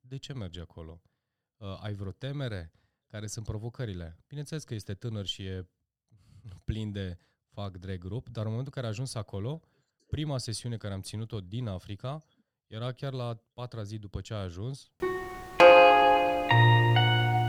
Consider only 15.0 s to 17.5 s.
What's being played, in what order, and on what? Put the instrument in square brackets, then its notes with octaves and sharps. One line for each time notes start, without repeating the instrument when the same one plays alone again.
[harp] F#4
[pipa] F3 [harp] D4 [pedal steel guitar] G#4
[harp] A#2 [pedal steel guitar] A#5
[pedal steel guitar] F#5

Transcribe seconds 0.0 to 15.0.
De ce merge acolo? Uh, ai vreo temere? Care sunt provocările? Bineînțeles că este tânăr și e plin de fac drag grup, dar în momentul în care a ajuns acolo, prima sesiune care am ținut-o din Africa era chiar la patra zi după ce a ajuns.